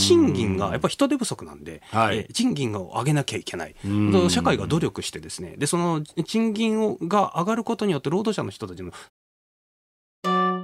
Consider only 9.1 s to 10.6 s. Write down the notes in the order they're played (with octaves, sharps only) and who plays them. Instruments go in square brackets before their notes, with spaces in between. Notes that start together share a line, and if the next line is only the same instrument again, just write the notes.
[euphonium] F#3 [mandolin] D5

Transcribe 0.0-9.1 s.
賃金がやっぱり人手不足なんで、はい、え賃金を上げなきゃいけない。社会が努力してですね、で、その賃金をが上がることによって労働者の人たちの